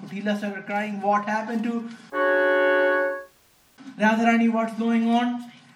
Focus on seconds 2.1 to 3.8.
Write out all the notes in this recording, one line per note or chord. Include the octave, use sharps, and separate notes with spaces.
C#3 D4 F#4 C#5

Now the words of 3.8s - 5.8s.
Radharani? What's going on?